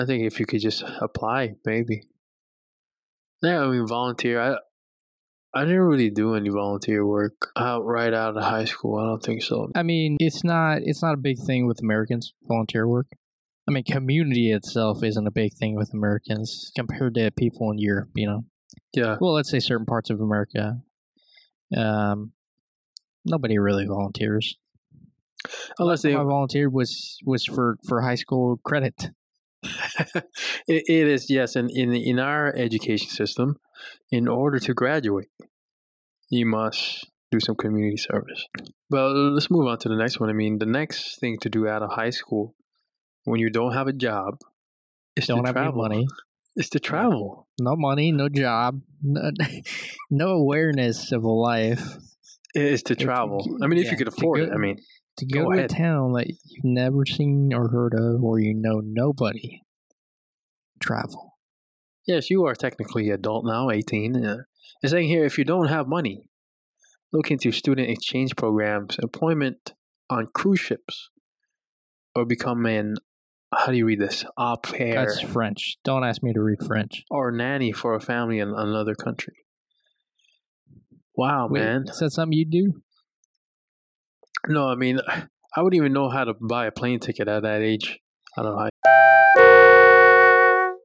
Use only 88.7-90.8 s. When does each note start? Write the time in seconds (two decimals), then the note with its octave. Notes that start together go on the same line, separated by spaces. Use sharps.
88.85 E5 G5
89.36 F#4 A#4 C5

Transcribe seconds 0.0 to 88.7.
think if you could just apply, maybe. Yeah, I mean, volunteer. I I didn't really do any volunteer work out right out of high school. I don't think so. I mean, it's not it's not a big thing with Americans volunteer work. I mean, community itself isn't a big thing with Americans compared to people in Europe. You know, Yeah, well, let's say certain parts of America. Um, nobody really volunteers. unless they. I volunteered was was for for high school credit. it, it is yes, and in in our education system, in order to graduate, you must do some community service. Well, let's move on to the next one. I mean, the next thing to do out of high school, when you don't have a job, is Don't to travel. money, Is to travel. no money, no job, no, no awareness of a life. Is to travel. I mean, if yeah, you could afford it. I mean, To go, Go to ahead. a town that you've never seen or heard of, or you know nobody, travel. Yes, you are technically adult now, 18. Uh, it's saying here if you don't have money, look into student exchange programs, employment on cruise ships, or become an, how do you read this? Au pair That's French. Don't ask me to read French. or nanny for a family in another country. Wow, Wait, man. Is that something you do? No, I mean, I wouldn't even know how to buy a plane ticket at that age out of high